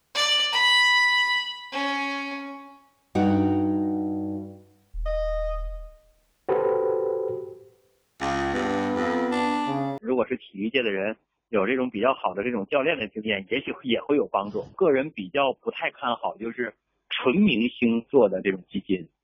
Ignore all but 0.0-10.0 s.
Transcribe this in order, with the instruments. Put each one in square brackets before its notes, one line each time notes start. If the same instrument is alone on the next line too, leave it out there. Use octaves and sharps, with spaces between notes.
[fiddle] D5
B5
C#4
[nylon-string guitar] G2 D#4 F#4 F#5 G5
[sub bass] D#1
[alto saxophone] D#5
[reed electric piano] F#4 G4 A4 B4 C5
[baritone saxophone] C#2
[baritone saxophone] G2 [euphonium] B3
[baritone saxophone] F2
D4
[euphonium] C#3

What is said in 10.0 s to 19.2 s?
如果是体育界的人，有这种比较好的这种教练的经验，也许也会有帮助。个人比较不太看好，就是纯明星做的这种基金。